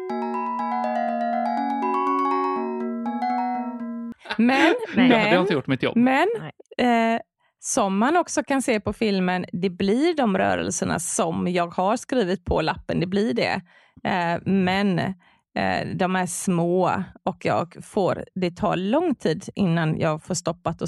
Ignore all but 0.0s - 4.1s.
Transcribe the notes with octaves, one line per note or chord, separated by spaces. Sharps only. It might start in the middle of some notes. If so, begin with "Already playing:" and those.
Already playing: F#4
A#3 G#5
A#5
A#3 B5
B5
A#3 G#5
F#5
A#3 D#5
F5
A#3 D#5
F5
A#3 F#5
G#5
C#4 G#5
G#5
F#4 B5
C#6
C#4 C#6
C#6
G#5
F#4 A#5
A#5
A#3
A#3
B3 G#5
F#5
B3
A#5
A#3
A#3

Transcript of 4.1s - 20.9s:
Men, Nej. Jag hade men inte gjort mitt jobb. Men eh, som man också kan se på filmen, det blir de rörelserna som jag har skrivit på lappen, det blir det. Eh, men de är små och jag får, det tar lång tid innan jag får stoppat och